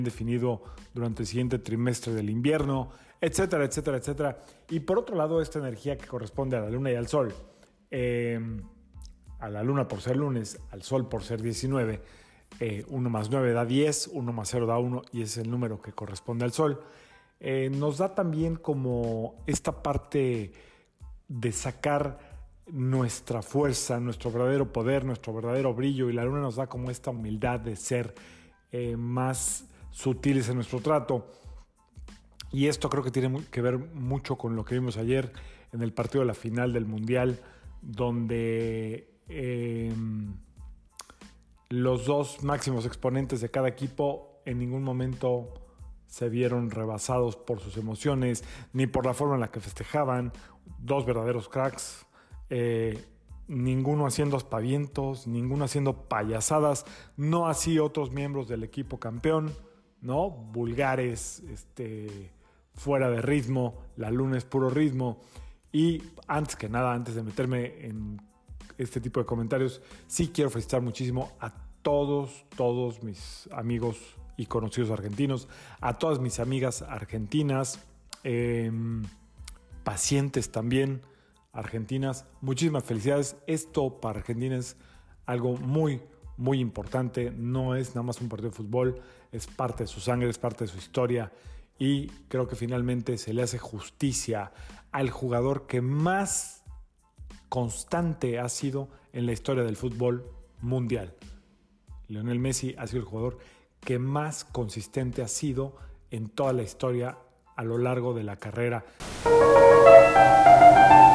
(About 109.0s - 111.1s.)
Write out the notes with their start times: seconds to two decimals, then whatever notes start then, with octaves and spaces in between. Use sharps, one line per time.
109.26 A#4
109.41 C#5
109.56 A#4
109.71 C#5
109.86 E5
110.16 G5
110.46 F5
110.61 F5
110.76 G5
110.90 A5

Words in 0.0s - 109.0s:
definido durante el siguiente trimestre del invierno, etcétera, etcétera, etcétera. Y por otro lado, esta energía que corresponde a la luna y al sol, eh, a la luna por ser lunes, al sol por ser 19, 1 eh, más 9 da 10, 1 más 0 da 1 y es el número que corresponde al Sol. Eh, nos da también como esta parte de sacar nuestra fuerza, nuestro verdadero poder, nuestro verdadero brillo y la luna nos da como esta humildad de ser eh, más sutiles en nuestro trato. Y esto creo que tiene que ver mucho con lo que vimos ayer en el partido de la final del Mundial, donde los dos máximos exponentes de cada equipo en ningún momento se vieron rebasados por sus emociones ni por la forma en la que festejaban. Dos verdaderos cracks. Eh, ninguno haciendo aspavientos, ninguno haciendo payasadas, no así otros miembros del equipo campeón, ¿no? Vulgares, este, fuera de ritmo, la luna es puro ritmo. Y antes que nada, antes de meterme en este tipo de comentarios, sí quiero felicitar muchísimo a todos, todos mis amigos y conocidos argentinos, a todas mis amigas argentinas, em, pacientes también argentinas. Muchísimas felicidades. Esto para Argentina es algo muy, muy importante. No es nada más un partido de fútbol, es parte de su sangre, es parte de su historia. Y creo que finalmente se le hace justicia al jugador que más constante ha sido en la historia del fútbol mundial. Lionel Messi ha sido el jugador que más consistente ha sido en toda la historia a lo largo de la carrera.